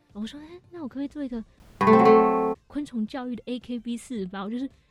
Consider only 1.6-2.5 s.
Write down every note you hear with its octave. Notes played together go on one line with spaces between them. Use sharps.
G2
A3
C4
F#3
A3